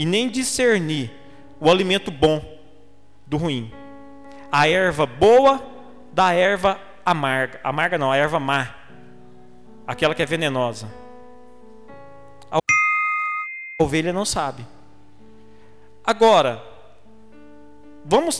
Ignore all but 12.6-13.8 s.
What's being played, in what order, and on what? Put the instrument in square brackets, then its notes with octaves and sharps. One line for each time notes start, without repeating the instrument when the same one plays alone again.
[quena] D#6 [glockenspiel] C7 D#7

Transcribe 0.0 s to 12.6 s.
nem discernir o alimento bom do ruim. A erva boa da erva amarga. Amarga não, a erva má. Aquela que é venenosa. A